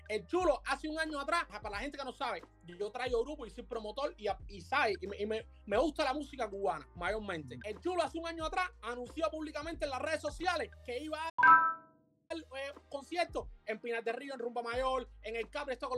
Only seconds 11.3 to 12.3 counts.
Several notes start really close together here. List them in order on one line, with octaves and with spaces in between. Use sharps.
B5 G6 E6